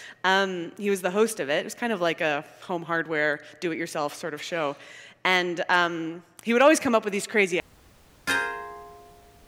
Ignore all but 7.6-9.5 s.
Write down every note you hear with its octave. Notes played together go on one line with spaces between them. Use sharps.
F4 G#4 C5 A#5